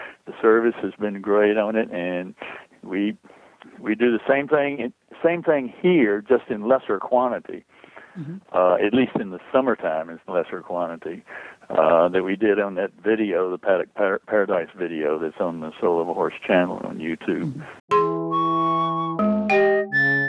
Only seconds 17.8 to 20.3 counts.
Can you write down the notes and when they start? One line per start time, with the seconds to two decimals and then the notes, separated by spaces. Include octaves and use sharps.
17.91 E3 E4 G#4 C6
18.31 C#6
19.19 F2 G#3 A3
19.50 G4 D#5 G5
19.92 C#3 A6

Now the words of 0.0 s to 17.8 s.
the service has been great on it, and we we do the same thing same thing here, just in lesser quantity. Mm-hmm. Uh, at least in the summertime, it's lesser quantity uh, that we did on that video, the Paddock Par- Paradise video that's on the Soul of a Horse channel on YouTube.